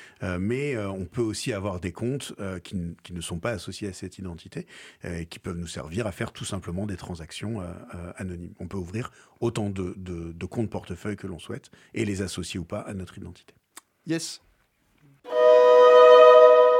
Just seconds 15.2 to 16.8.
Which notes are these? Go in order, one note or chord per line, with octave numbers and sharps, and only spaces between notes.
B4 D#5